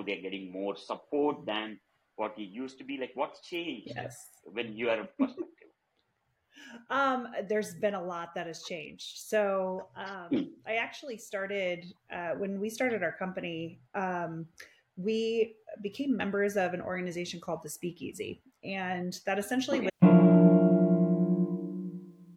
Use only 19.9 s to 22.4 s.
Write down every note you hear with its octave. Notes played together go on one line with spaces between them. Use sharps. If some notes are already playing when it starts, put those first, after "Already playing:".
F3 F#3 D4 E4 F4 A#4